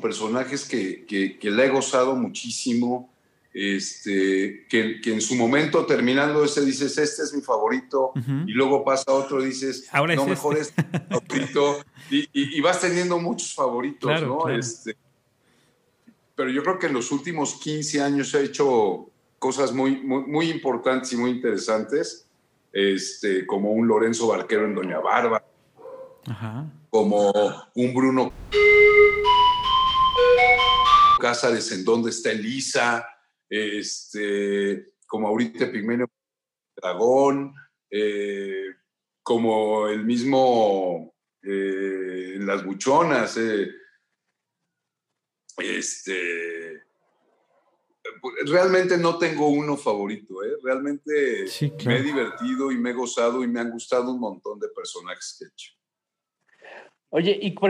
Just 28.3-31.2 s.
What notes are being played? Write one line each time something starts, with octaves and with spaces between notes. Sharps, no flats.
G#4
B5
C6
C6
B4
F#5
C6
D6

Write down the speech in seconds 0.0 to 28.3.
personajes que, que, que le he gozado muchísimo este, que, en su momento terminando ese dices, este es mi favorito, y luego pasa otro, dices, Ahora no, es mejor este. es favorito, y, vas teniendo muchos favoritos, ¿no? Este, pero yo creo que en los últimos 15 años he hecho cosas muy, muy, importantes y muy interesantes, este, como un Lorenzo Barquero en Doña Barba, como un Bruno